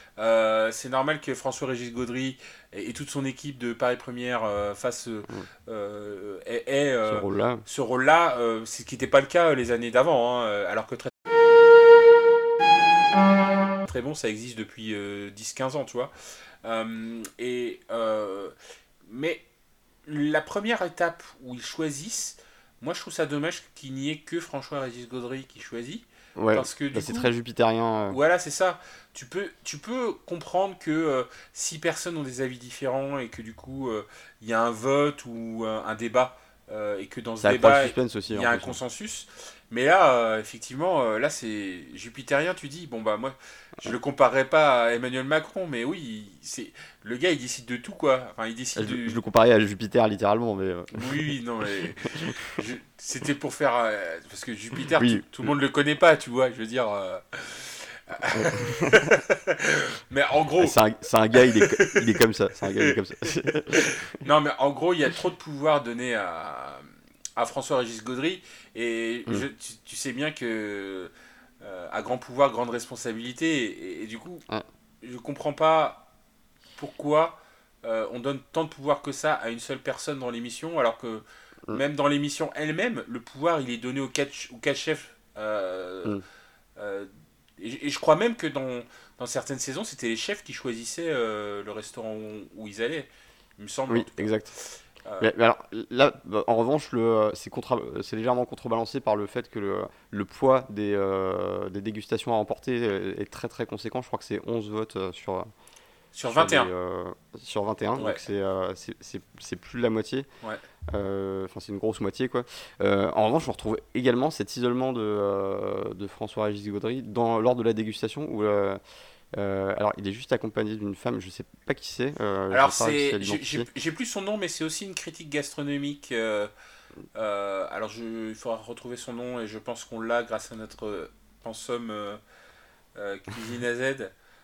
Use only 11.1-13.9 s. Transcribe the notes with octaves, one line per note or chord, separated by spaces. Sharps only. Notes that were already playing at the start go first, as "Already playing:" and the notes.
A#4
G#5
G3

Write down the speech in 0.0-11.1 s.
Euh, c'est normal que François-Régis Gaudry et, toute son équipe de Paris Première euh, fassent euh, ce rôle-là. Ce rôle-là, ce qui n'était pas le cas les années d'avant, hein, alors que très